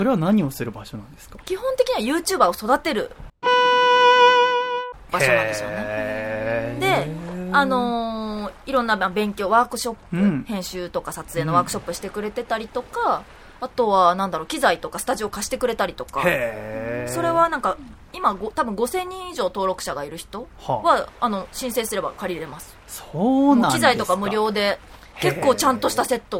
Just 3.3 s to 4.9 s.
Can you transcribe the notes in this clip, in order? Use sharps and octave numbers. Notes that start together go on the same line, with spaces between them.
B4